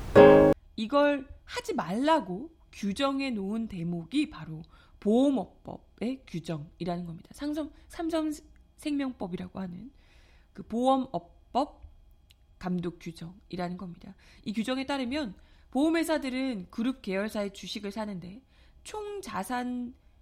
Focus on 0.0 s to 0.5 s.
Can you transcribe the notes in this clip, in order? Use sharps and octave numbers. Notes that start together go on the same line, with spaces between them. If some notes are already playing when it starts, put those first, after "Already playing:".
G#2 D#3 G#3 C4 C#5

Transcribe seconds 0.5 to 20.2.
이걸 하지 말라고 규정해 놓은 대목이 바로 보험업법의 규정이라는 겁니다. 삼성, 삼성 생명법이라고 하는 그 보험업법 감독 규정이라는 겁니다. 이 규정에 따르면 보험회사들은 그룹 계열사의 주식을 사는데 총 자산의